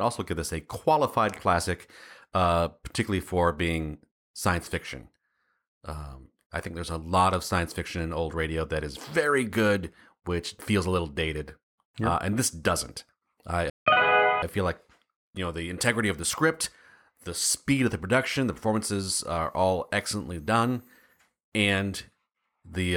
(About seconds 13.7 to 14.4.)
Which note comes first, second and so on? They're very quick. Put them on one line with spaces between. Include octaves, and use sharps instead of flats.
D#5 F#5 B4 G#4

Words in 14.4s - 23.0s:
I, feel like you know the integrity of the script, the speed of the production, the performances are all excellently done, and the